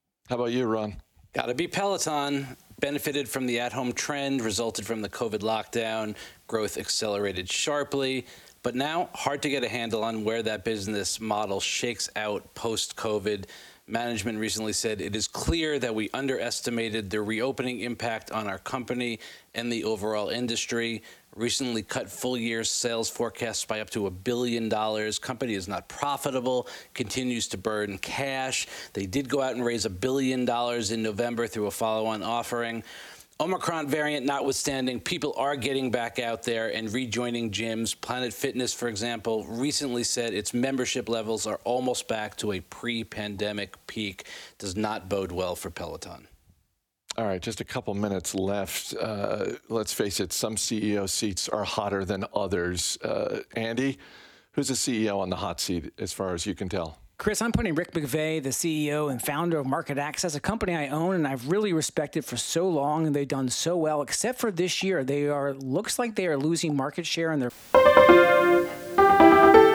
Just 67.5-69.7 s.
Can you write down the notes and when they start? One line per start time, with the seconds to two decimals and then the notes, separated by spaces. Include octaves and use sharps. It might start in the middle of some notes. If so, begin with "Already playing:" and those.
67.74 C5
67.85 D5
67.97 C5
68.09 F4
68.98 G4
69.10 G4
69.20 E4
69.32 G4
69.43 G4
69.54 A4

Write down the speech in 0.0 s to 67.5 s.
How about you, Ron? Got to be Peloton. Benefited from the at home trend, resulted from the COVID lockdown, growth accelerated sharply. But now, hard to get a handle on where that business model shakes out post COVID. Management recently said it is clear that we underestimated the reopening impact on our company and the overall industry. Recently cut full year sales forecasts by up to a billion dollars. Company is not profitable, continues to burn cash. They did go out and raise a billion dollars in November through a follow on offering. Omicron variant notwithstanding, people are getting back out there and rejoining gyms. Planet Fitness, for example, recently said its membership levels are almost back to a pre pandemic peak. Does not bode well for Peloton. All right, just a couple minutes left. Uh, let's face it, some CEO seats are hotter than others. Uh, Andy, who's the CEO on the hot seat as far as you can tell? Chris, I'm putting Rick McVey, the CEO and founder of MarketAxess, a company I own and I've really respected for so long, and they've done so well. Except for this year, they are looks like they are losing market share in their